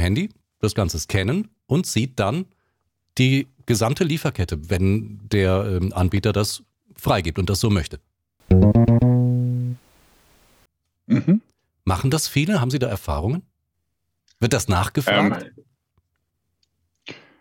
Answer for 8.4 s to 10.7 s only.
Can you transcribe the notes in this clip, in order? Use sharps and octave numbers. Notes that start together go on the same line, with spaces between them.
F#2
G#2
A#2
A#2
B2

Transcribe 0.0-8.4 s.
Handy das Ganze scannen und sieht dann die gesamte Lieferkette, wenn der ähm, Anbieter das freigibt und das so möchte.